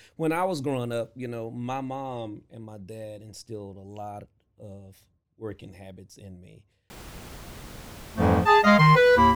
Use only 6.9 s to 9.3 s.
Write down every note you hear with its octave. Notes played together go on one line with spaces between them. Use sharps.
F2 G#2 E3 F3 G3 A3
G#4 A5
G#3 D#5 F5
D#3 C6
B4
D#2 A2 A#3 E4 B5